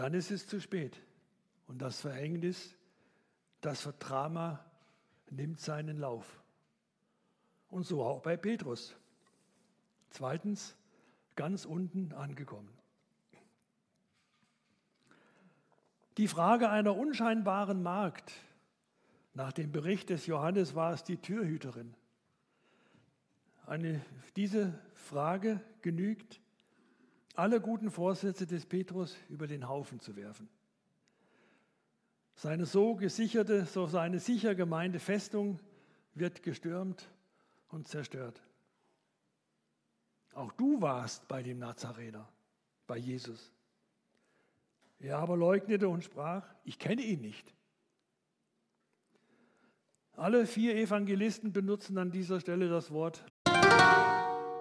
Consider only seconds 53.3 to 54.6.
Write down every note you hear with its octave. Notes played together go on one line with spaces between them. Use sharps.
F4
G5
G4
A#4
F#4